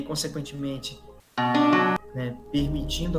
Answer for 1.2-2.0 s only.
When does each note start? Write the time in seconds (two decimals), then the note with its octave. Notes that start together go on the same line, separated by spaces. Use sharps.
1.38 B2
1.54 D4
1.73 F#3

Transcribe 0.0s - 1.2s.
consequentemente,